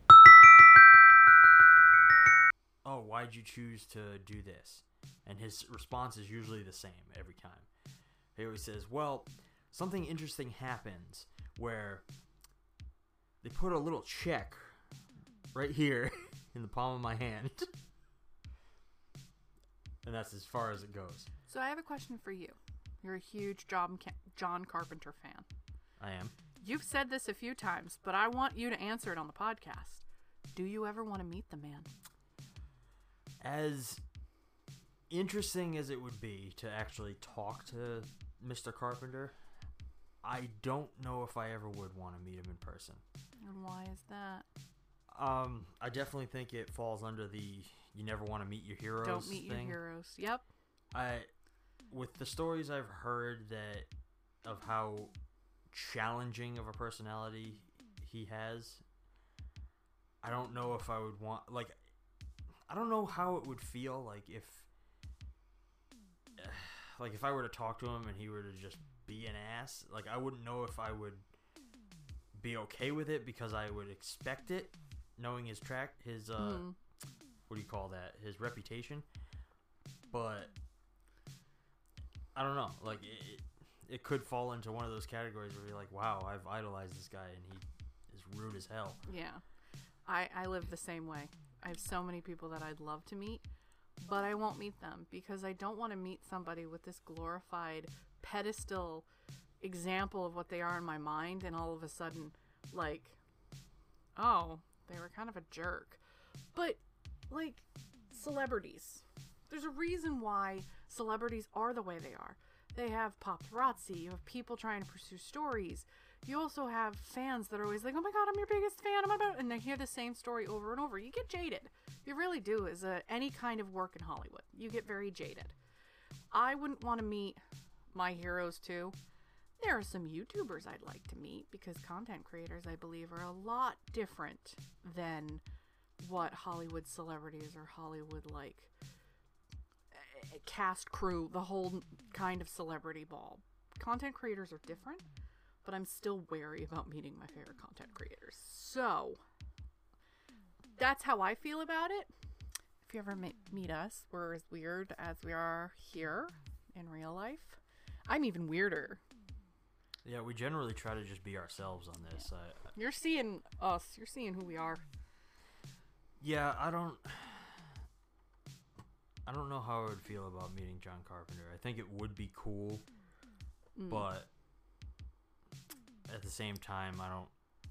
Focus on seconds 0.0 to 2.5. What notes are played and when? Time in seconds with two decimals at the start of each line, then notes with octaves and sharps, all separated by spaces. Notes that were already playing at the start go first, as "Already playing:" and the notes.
0.10 E6
0.26 B6
0.43 D7
0.59 B6
0.76 G6
0.94 G6
1.10 B6
1.27 F#6
1.44 F#6
1.60 F#6
1.77 B6
1.93 C#7
2.10 A#6
2.26 C#7